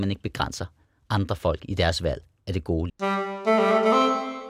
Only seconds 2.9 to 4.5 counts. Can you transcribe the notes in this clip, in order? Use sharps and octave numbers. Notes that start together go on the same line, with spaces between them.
G3
A3
G3
A3
A3
C4